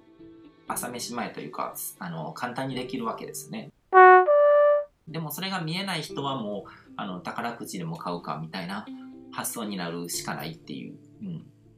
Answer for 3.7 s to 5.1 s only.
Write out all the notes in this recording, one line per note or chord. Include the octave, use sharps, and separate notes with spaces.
F#4
D5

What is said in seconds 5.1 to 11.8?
でもそれが見えない人はもう、あの、宝くじでも買うかみたいな発想になるしかないっていう、うん、